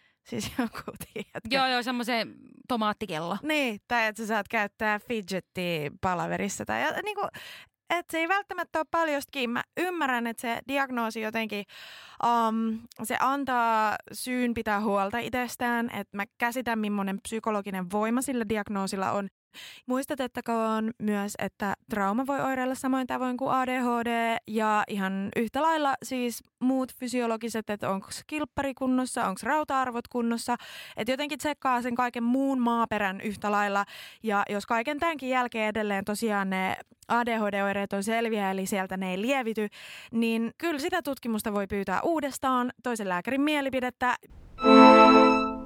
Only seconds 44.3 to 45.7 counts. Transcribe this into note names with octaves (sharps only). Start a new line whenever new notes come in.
A3 C4 E4 A4 E6